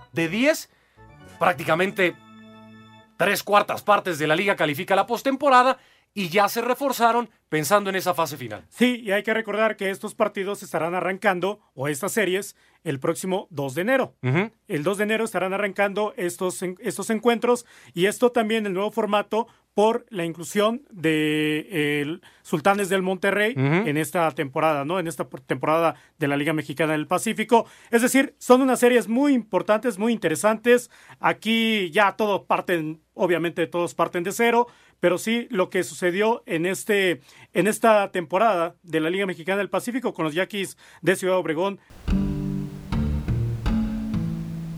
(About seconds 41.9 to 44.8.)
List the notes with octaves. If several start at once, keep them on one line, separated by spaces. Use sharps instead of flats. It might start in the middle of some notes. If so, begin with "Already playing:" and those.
D3 G3
D2
A#2
A3 C#4
E3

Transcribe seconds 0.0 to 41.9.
de 10, prácticamente tres cuartas partes de la liga califica la postemporada y ya se reforzaron pensando en esa fase final. Sí, y hay que recordar que estos partidos estarán arrancando, o estas series, el próximo 2 de enero. El 2 de enero estarán arrancando estos, estos encuentros y esto también el nuevo formato por la inclusión de eh, Sultanes del Monterrey en esta temporada, ¿no? En esta por- temporada de la Liga Mexicana del Pacífico. Es decir, son unas series muy importantes, muy interesantes. Aquí ya todo parten, obviamente todos parten de cero, pero sí lo que sucedió en este en esta temporada de la Liga Mexicana del Pacífico con los Yaquis de Ciudad Obregón